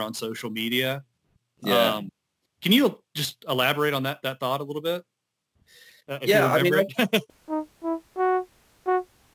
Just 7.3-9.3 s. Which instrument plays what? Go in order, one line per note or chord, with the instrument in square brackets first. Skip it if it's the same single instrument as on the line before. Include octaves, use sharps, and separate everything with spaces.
[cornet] D#4
E4
F#4
F#4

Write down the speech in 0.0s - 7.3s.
on social media. Yeah. Um, can you just elaborate on that, that thought a little bit? Uh, yeah, I mean,